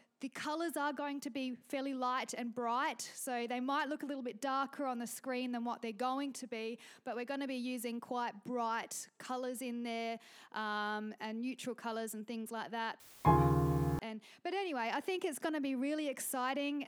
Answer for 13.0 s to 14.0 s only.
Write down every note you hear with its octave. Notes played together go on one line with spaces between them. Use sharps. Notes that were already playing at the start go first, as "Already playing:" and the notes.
D#2 C#3 F3 G#5 C6